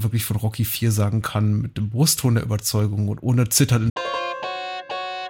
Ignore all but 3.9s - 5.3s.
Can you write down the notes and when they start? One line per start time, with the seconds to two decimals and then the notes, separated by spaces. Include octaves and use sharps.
3.97 F4 C5
4.05 C#5
4.14 C5
4.43 F#4 C#5
4.91 F#4 C#5